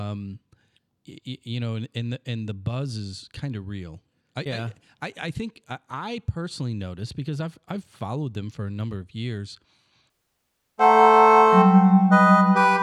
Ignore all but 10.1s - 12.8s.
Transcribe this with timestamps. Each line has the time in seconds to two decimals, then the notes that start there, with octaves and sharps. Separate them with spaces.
10.79 A3 A4 C5 F#5 A#5
11.52 F#3 G3 G5
12.11 B4 D#5
12.55 G4 B4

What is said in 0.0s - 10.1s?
um, you know, and, and the and the buzz is kind of real. I, Yeah. I, I, I think I, personally noticed because I've I've followed them for a number of years.